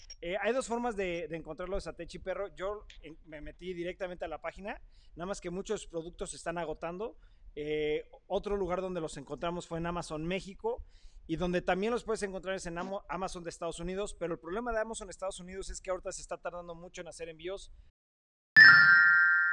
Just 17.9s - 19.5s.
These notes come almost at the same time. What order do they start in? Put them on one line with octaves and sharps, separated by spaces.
A6 A#6 G6 F6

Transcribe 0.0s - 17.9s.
Eh, hay dos formas de, de encontrarlo de Satechi Perro. Yo me metí directamente a la página, nada más que muchos productos se están agotando. Eh, otro lugar donde los encontramos fue en Amazon México y donde también los puedes encontrar es en Amazon de Estados Unidos, pero el problema de Amazon de Estados Unidos es que ahorita se está tardando mucho en hacer envíos